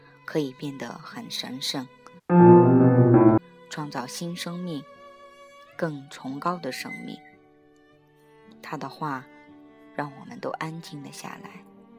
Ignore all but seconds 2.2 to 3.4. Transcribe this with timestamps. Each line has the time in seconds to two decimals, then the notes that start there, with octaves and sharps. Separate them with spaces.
2.30 F3
2.39 A#2
2.46 B2
2.63 C3
2.80 B2
2.96 A#2
3.14 A2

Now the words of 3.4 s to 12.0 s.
创造新生命，更崇高的生命。他的话让我们都安静了下来，